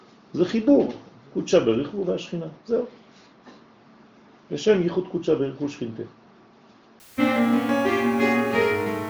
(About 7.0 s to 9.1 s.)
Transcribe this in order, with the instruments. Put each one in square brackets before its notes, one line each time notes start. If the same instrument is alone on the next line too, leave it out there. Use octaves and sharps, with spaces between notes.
[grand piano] A#2 [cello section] C4 D4
[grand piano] A#3
[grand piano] A#3 [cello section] B3 C#4
[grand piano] C#4
[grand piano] C#4 [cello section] F4 G4
[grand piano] A#2
[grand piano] C#4 [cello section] F#4 G#4
[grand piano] A#2
[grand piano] A3 [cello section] G#4 A#4
[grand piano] G#2
A3